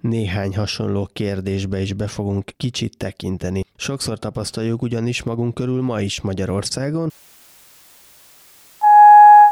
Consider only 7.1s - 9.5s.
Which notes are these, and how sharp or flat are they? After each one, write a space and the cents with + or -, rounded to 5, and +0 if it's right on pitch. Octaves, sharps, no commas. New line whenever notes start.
G#5 +5